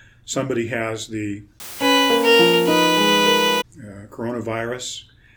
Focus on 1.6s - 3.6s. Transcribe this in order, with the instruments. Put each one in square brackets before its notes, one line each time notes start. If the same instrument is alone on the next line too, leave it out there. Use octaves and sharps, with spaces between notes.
[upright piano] C#4 [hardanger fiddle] B4
[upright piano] A#3
[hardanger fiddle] A#4
[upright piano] F3
[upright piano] D#4 [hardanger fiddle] B4
[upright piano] G#3
A#4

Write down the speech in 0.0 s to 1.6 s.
somebody has the